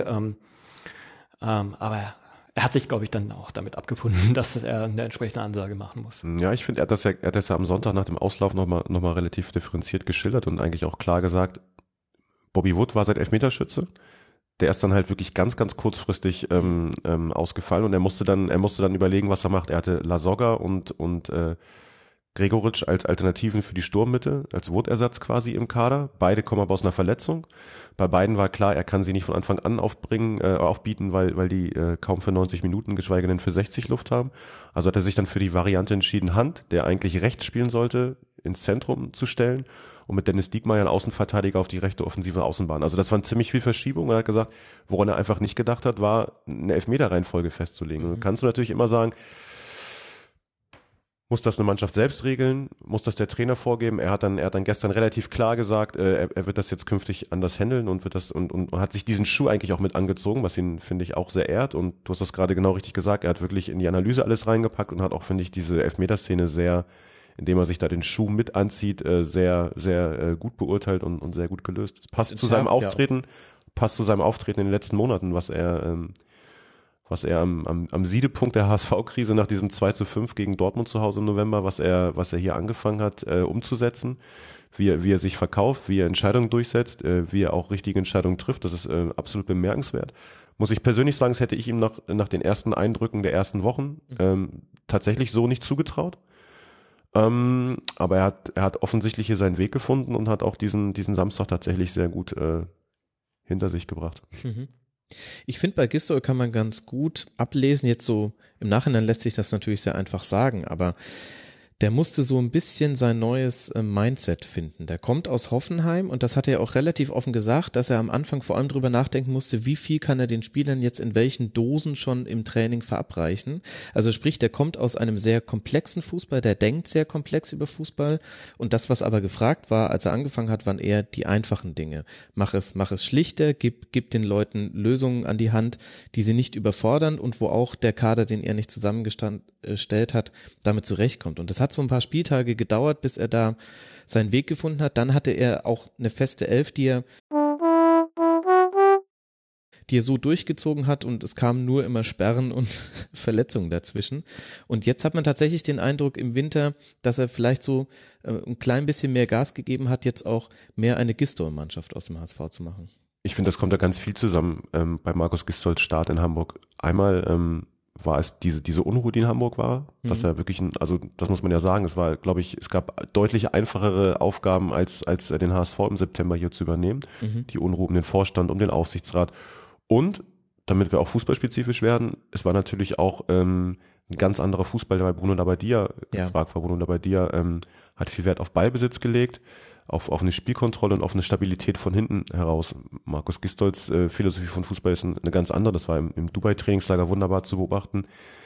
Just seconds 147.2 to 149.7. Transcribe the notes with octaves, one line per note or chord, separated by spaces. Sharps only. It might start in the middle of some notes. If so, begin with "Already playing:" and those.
D4
E4
E4
F#4
G4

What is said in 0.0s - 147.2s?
Ähm, ähm, aber er hat sich, glaube ich, dann auch damit abgefunden, dass er eine entsprechende Ansage machen muss. Ja, ich finde, er hat das ja, er hat das ja am Sonntag nach dem Auslauf nochmal noch mal relativ differenziert geschildert und eigentlich auch klar gesagt, Bobby Wood war seit Elfmeterschütze. Der ist dann halt wirklich ganz, ganz kurzfristig ähm, ähm, ausgefallen und er musste dann, er musste dann überlegen, was er macht. Er hatte La Soga und und äh, Gregoritsch als Alternativen für die Sturmmitte, als Wurtersatz quasi im Kader. Beide kommen aber aus einer Verletzung. Bei beiden war klar, er kann sie nicht von Anfang an aufbringen, äh, aufbieten, weil, weil die äh, kaum für 90 Minuten, geschweige denn für 60 Luft haben. Also hat er sich dann für die Variante entschieden, Hand, der eigentlich rechts spielen sollte, ins Zentrum zu stellen und mit Dennis Diekmeyer einen Außenverteidiger auf die rechte offensive Außenbahn. Also das waren ziemlich viel Verschiebung und er hat gesagt, woran er einfach nicht gedacht hat, war eine Elfmeter-Reihenfolge festzulegen. Mhm. Kannst du natürlich immer sagen, muss das eine Mannschaft selbst regeln? Muss das der Trainer vorgeben? Er hat dann, er hat dann gestern relativ klar gesagt, äh, er, er wird das jetzt künftig anders handeln und wird das und, und, und hat sich diesen Schuh eigentlich auch mit angezogen, was ihn finde ich auch sehr ehrt. Und du hast das gerade genau richtig gesagt. Er hat wirklich in die Analyse alles reingepackt und hat auch finde ich diese Elfmeterszene sehr, indem er sich da den Schuh mit anzieht, äh, sehr sehr äh, gut beurteilt und, und sehr gut gelöst. Es passt zu seinem Auftreten, passt zu seinem Auftreten in den letzten Monaten, was er ähm, was er am, am, am Siedepunkt der HSV-Krise nach diesem 2 zu 5 gegen Dortmund zu Hause im November, was er, was er hier angefangen hat, äh, umzusetzen, wie er, wie er sich verkauft, wie er Entscheidungen durchsetzt, äh, wie er auch richtige Entscheidungen trifft, das ist äh, absolut bemerkenswert. Muss ich persönlich sagen, das hätte ich ihm nach, nach den ersten Eindrücken der ersten Wochen mhm. ähm, tatsächlich so nicht zugetraut. Ähm, aber er hat, er hat offensichtlich hier seinen Weg gefunden und hat auch diesen, diesen Samstag tatsächlich sehr gut äh, hinter sich gebracht. Mhm. Ich finde, bei Gistol kann man ganz gut ablesen, jetzt so im Nachhinein lässt sich das natürlich sehr einfach sagen, aber der musste so ein bisschen sein neues äh, Mindset finden. Der kommt aus Hoffenheim und das hat er auch relativ offen gesagt, dass er am Anfang vor allem drüber nachdenken musste, wie viel kann er den Spielern jetzt in welchen Dosen schon im Training verabreichen. Also sprich, der kommt aus einem sehr komplexen Fußball, der denkt sehr komplex über Fußball und das, was aber gefragt war, als er angefangen hat, waren eher die einfachen Dinge. Mach es, mach es schlichter, gib, gib den Leuten Lösungen an die Hand, die sie nicht überfordern und wo auch der Kader, den er nicht zusammengestellt hat, damit zurechtkommt. Und das hat hat so ein paar Spieltage gedauert, bis er da seinen Weg gefunden hat. Dann hatte er auch eine feste Elf, die er,